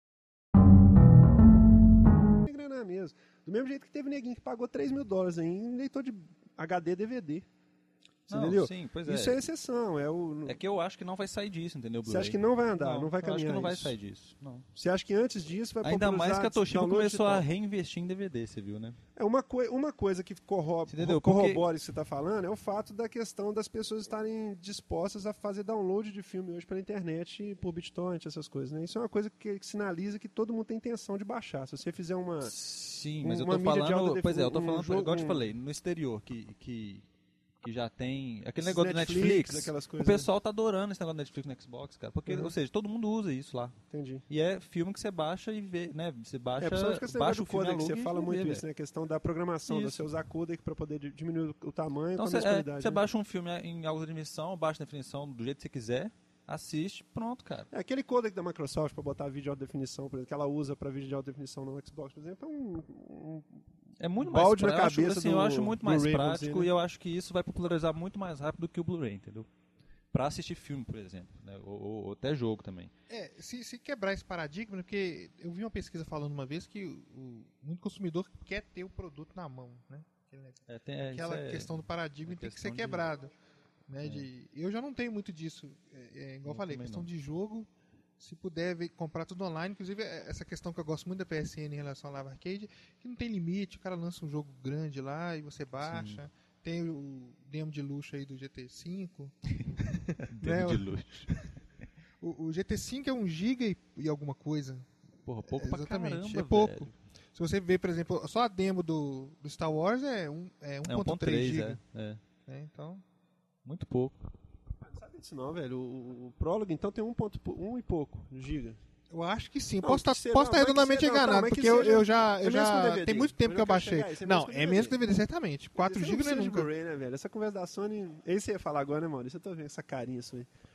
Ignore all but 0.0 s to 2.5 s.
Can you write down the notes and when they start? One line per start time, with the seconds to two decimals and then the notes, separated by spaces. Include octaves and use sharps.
0.54 E1 F#2 G3
0.95 C2 B2 E3
1.23 D#2
1.39 G1 F2 A3
2.04 F1 D#3 G#3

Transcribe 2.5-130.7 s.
a engrenar mesmo. Do mesmo jeito que teve neguinho que pagou 3 mil dólares aí em leitor de HD DVD. Você Não, entendeu? sim, pois é. Isso é exceção. É o... É que eu acho que não vai sair disso, entendeu? Você acha que não vai andar, não vai Eu acho que caminhar não vai isso. sair disso. Não. Você acha que antes disso vai Ainda mais que a Toshiba começou a reinvestir em DVD, você viu, né? É uma, coi uma coisa que corro corrobora isso que você está falando é o fato da questão das pessoas estarem dispostas a fazer download de filme hoje pela internet por BitTorrent, essas coisas. Né? Isso é uma coisa que, que sinaliza que todo mundo tem intenção de baixar. Se você fizer uma. Sim, mas eu tô falando. Pois é, eu tô um falando, jogo- igual eu te um- falei, no exterior, que, que, que já tem. Aquele Esses negócio Netflix, do Netflix. aquelas o coisas, né? pessoal tá adorando esse negócio do Netflix no Xbox, cara. Porque, Uhum. ou seja, todo mundo usa isso lá. Entendi. E é filme que você baixa e vê, né? Você baixa, É, esse baixa o filme codec, você fala muito isso, né? A questão da programação, de Isso. você usar codec para poder di- diminuir o tamanho Então a você, mesma é, qualidade. você né? baixa um filme em alta definição, baixa definição, do jeito que você quiser, assiste, pronto, cara. É, aquele codec da Microsoft para botar vídeo de alta definição, por exemplo, que ela usa para vídeo de alta definição no Xbox, por exemplo, é um, um- É muito mais balde na prático. Eu acho, cabeça assim, do eu acho muito mais prático né? e eu acho que isso vai popularizar muito mais rápido que o Blu-ray, entendeu? Pra assistir filme, por exemplo, né? ou, ou- ou até jogo também. É, se, se quebrar esse paradigma, porque eu vi uma pesquisa falando uma vez que o, o- muito consumidor quer ter o produto na mão, né? Negócio- É, tem- é, Aquela é- questão do paradigma é tem que ser questão de- É. Né, de, eu já não tenho muito disso. É, é, igual eu falei, questão não. de jogo, se puder ver- comprar tudo online, inclusive é, essa questão que eu gosto muito da PSN em relação ao Live Arcade, que não tem limite, o cara lança um jogo grande lá e você baixa. Tem o demo de luxo aí do GT5. Demo né, de luxo. O, o GT5 é 1 GB e, e alguma coisa. Porra, pouco pra Exatamente, caramba, é pouco. velho. Se você ver, por exemplo, só a demo do, do Star Wars é, um, é 1.3 É 1.3, GB. é, é. né, Então, Muito pouco. Não sabe disso não, velho. O, o prólogo, então, tem um, ponto, um e pouco giga. eu acho que sim. Não, posso que estar que redondamente tá, enganado, que porque eu, seja- eu já, é eu já tem muito tempo Mas que eu baixei. chegar, isso é não, é mesmo DVD, certamente. 4 Você GB não é nunca. Blu-ray, né, velho? Essa conversa da Sony... Esse ia falar agora, né, Maurício? Eu tô vendo essa carinha sua aí.